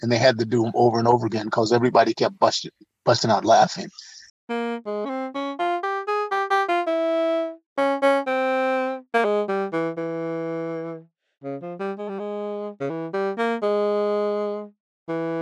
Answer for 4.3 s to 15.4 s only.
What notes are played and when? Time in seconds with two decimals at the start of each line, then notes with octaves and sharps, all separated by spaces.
4.49 A#3
4.86 G#3
5.05 C#4
5.09 C4
5.35 C#4
5.59 F4
5.83 G4
6.07 G#4
6.31 G4
6.50 G4
6.68 F4
6.87 E4
7.78 C#4
8.02 C#4
8.27 C4
9.14 A#3
9.24 G#3
9.48 G3
9.72 E3
9.97 E3
11.43 C#3
11.62 F3
11.79 G3
11.98 G#3
12.09 G3
12.19 G#3
12.80 C#3
12.89 E3
13.13 G3
13.38 A#3
13.62 G#3
15.09 E3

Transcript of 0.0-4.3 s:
and they had to do them over and over again because everybody kept busting busting out laughing.